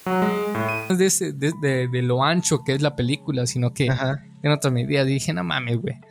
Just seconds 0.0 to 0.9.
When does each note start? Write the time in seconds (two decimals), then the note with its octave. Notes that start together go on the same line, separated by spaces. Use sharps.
0.06 F#3
0.22 G#3
0.55 A2
0.69 D#7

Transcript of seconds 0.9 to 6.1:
es de, ese, de, de- de lo ancho que es la película, sino que Ajá. en otras medidas dije, no mames, güey.